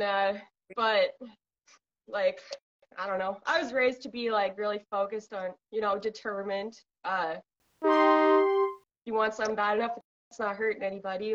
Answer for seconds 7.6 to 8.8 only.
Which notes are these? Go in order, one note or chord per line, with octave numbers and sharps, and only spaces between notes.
D#4 G4 C6